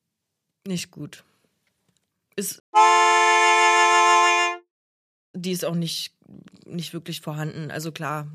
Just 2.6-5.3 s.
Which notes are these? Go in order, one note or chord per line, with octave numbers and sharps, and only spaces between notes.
F4 A4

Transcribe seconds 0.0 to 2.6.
Nicht gut. Ist,